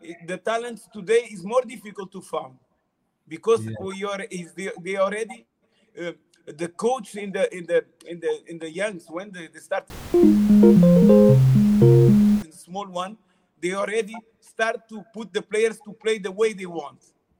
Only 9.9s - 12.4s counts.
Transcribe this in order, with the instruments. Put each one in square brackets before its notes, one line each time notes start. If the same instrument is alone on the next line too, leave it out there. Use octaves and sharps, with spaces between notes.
[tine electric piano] F4
G#3 D#4
G#3
F4 A#4
F3
C5
A#4
G#3
G#4 C5
C3
G#3
C3 F4 A#4
G#3